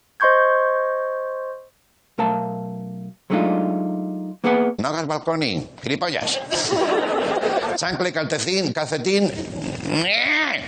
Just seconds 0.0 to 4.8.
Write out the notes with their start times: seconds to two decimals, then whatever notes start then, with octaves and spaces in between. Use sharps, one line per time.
0.20 C5 D#5 C6 C#6 G6 G#6
2.18 B1 A3 A#4 F5 A5
3.30 F#3 G#3 A3 D4 D#4 F4
4.44 A#3 B3 G#4 B4 C5 F#5